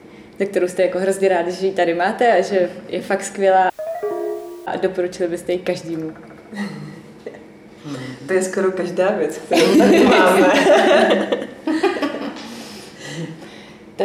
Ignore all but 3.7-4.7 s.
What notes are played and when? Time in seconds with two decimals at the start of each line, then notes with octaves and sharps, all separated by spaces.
3.79 D#5
3.87 E5
3.95 F5
4.03 G#4
4.11 F4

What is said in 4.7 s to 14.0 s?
a doporučili byste ji každému. To je skoro každá věc, kterou tady máme. To